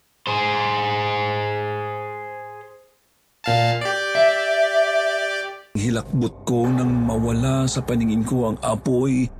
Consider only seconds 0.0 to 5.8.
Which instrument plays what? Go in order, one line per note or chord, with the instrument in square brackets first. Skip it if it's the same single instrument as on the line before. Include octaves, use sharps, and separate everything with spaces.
[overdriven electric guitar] G#4 C5
[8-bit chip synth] A#2 F5 A5
G4 D5
[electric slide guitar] E5